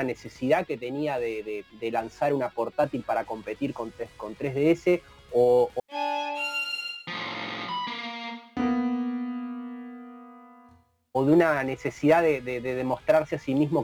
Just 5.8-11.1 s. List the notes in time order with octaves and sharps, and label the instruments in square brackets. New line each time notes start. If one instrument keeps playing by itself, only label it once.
[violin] D4 G#5
F6
[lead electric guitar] A2 F3
B5
A#3
[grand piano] A#3 B3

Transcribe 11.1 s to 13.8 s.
de una necesidad de, demostrarse a sí mismo